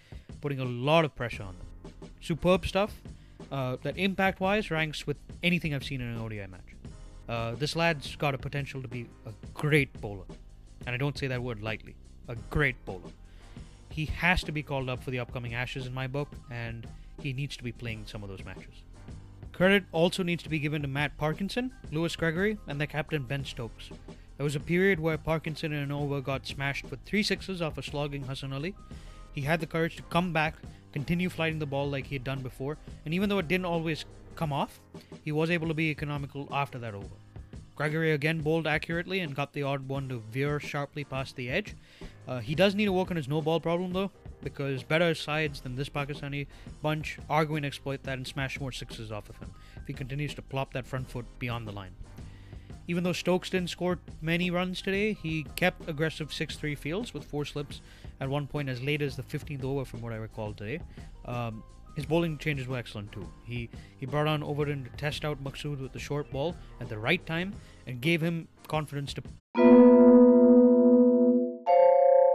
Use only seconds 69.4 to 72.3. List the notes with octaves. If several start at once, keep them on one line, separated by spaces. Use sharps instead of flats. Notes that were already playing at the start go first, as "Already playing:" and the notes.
A#3 B3 F4 B4 E5
C5 C#5 F5 A5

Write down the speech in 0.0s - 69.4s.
putting a lot of pressure on them superb stuff uh, that impact wise ranks with anything I've seen in an ODI match. Uh, this lad's got a potential to be a great bowler, and I don't say that word lightly. A great bowler. He has to be called up for the upcoming Ashes in my book, and he needs to be playing some of those matches. Credit also needs to be given to Matt Parkinson, Lewis Gregory, and their captain Ben Stokes. There was a period where Parkinson in an over got smashed with three sixes off a slogging Hassan Ali. He had the courage to come back continue flighting the ball like he had done before, and even though it didn't always come off, he was able to be economical after that over. Gregory again bowled accurately and got the odd one to veer sharply past the edge. Uh, he does need to work on his no ball problem though, because better sides than this Pakistani bunch are going to exploit that and smash more sixes off of him if he continues to plop that front foot beyond the line. Even though Stokes didn't score many runs today, he kept aggressive 6 3 fields with four slips at one point as late as the 15th over, from what I recall today. Um, his bowling changes were excellent too. He he brought on Overton to test out Maqsood with the short ball at the right time and gave him confidence to